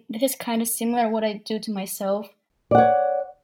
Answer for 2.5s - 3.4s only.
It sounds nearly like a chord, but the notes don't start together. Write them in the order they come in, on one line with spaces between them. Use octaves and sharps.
D5 F#5 C#5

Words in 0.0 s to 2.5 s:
this is kind of similar what I do to myself.